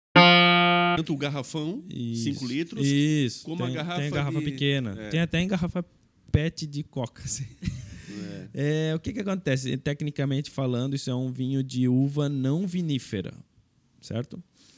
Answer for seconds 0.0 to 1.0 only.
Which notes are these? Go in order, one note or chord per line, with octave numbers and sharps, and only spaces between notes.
F3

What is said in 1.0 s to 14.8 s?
tanto o garrafão, 5 litros, isso, como tem, a garrafa. Tem a garrafa de... pequena. É. Tem até em garrafa PET de coca. Assim. É. é. o que, que acontece? Tecnicamente falando, isso é um vinho de uva não vinífera, certo?